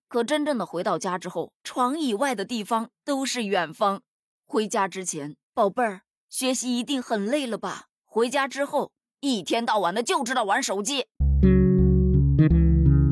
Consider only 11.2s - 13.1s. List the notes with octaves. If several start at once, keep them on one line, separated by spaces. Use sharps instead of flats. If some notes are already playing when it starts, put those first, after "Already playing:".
Already playing: C#2
C#3 F#3
C#2
C#3
D#3
C#2 E3
C#3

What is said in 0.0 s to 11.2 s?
可真正的回到家之后，床以外的地方都是远方。回家之前，宝贝儿，学习一定很累了吧？回家之后，一天到晚的就知道玩手机。